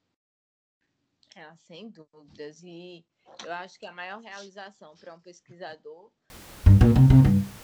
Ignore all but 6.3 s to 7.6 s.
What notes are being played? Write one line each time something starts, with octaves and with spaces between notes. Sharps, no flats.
G2
A#2
C3
C3
G2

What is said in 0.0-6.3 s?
É, sem dúvidas. E eu acho que a maior realização para um pesquisador